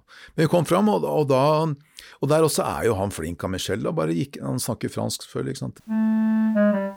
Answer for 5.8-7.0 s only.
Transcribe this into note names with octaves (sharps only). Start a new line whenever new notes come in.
A3
G#3
G3